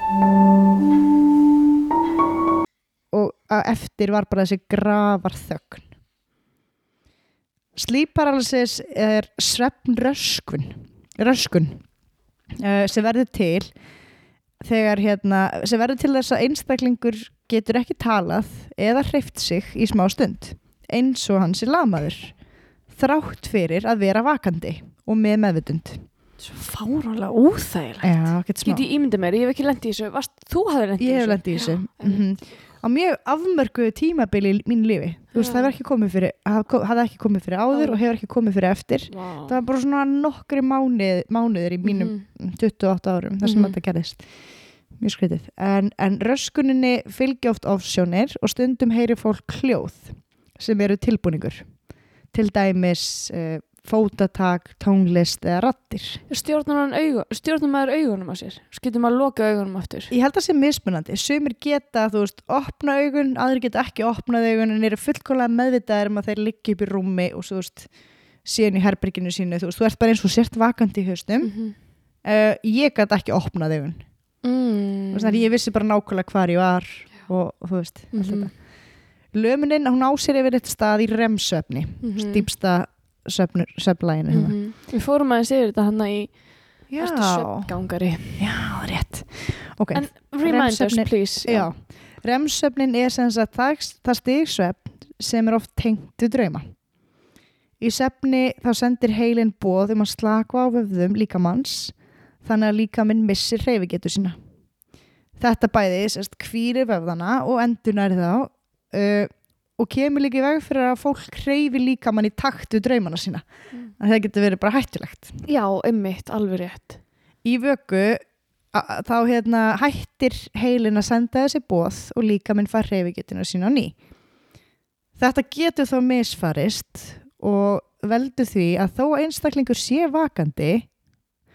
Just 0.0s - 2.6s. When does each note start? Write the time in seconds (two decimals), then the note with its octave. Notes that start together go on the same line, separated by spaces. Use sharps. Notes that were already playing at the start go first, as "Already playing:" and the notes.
Already playing: A5
0.09 G3
0.22 A5
0.78 D4
1.90 E4 A#5
2.19 C#6
2.48 C#6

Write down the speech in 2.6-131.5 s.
og eftir var bara þessi grafar þögn sleep paralysis er svefn röskun uh, sem verður til þegar hérna sem verður til þess að einstaklingur getur ekki talað eða hreift sig í smá stund eins og hans er lamaður þrátt fyrir að vera vakandi og með meðvutund svo ekkert smá. Get ég ímyndið mér, ég hef ekki lendið í þessu. Varst, þú hafði lendið í Ég þessu. hef lendið í þessu. Mm -hmm. á mjög afmörku tímabili í mínu lífi. Þú veist, það hefur ekki komið fyrir haf- hafði ekki komið fyrir áður og hefur ekki komið fyrir eftir. Vá. það var bara svona nokkri mánuð, mánuðir í mínum Mhm. 28 árum þar sem Mhm. þetta gerðist. Mjög skritið en, en röskuninni fylgja oft ofsjónir og stundum heyri fólk hljóð sem eru tilbúningur til dæmis uh, fótatak, tónlist eða rattir. Stjórnar, maður augunum á sér? Getur maður að loka augunum aftur? Ég held að það sé mismunandi. Sumir geta, þú veist, opna augun, aðrir geta ekki opnað augun en eru fullkólega meðvitaðir um að þeir liggja upp í rúmi og svo, þú veist, síðan í herberginu sínu, þú veist, þú ert bara eins og sért vakandi í haustum. -hmm. Uh, ég gæti ekki opnað augun. mm. Þannig að ég vissi bara nákvæmlega hvar ég var og, og þú veist, allt Mhm. þetta. Lömunin, hún á sér yfir eitt stað í remsöfni, Mhm. dýpsta söfnlæginu. Mm Mhm. Við fórum aðeins yfir þetta hann í Já, Ertu svefngangari? já, rétt. Ok, En remind us please já. Remsöfnin er sem sagt það, það stigsöfn sem er oft tengt við drauma. Í sefni þá sendir heilin bóð um að slaka á vöfðum líkamanns þannig að líkaminn missir hreyfigetu sína. Þetta bæði sérst kvíri vöfðana og endurnæri þá uh, og kemur líka í veg fyrir að fólk hreyfi líkamann í takt við draumana sína. Mm. að það getur verið bara hættulegt. Já, einmitt, alveg rétt Í vöku þá hérna, hættir heilin að senda þessi bóð og líka minn fær hreyfigetuna sína ný. Þetta getur þó misfarist og veldur því að þó einstaklingur sé vakandi